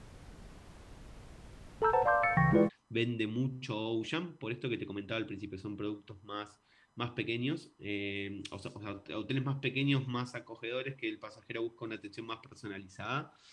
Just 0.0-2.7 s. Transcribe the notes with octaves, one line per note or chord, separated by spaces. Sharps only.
G1 A4 A5 A#5 E6 G6
B4 C5 F#5 A5 A#5
D5 F5 A5 C6 D6 G6
F5 E6 A6 C#7
D2 C#3 E3 G5 C#6 A#6
G#3 E4 F4 G#4 B4 D5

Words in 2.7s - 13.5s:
vende mucho Ocean, por esto que te comentaba al principio, son productos más, más pequeños, eh, o, sea, hoteles más pequeños, más acogedores, que el pasajero busca una atención más personalizada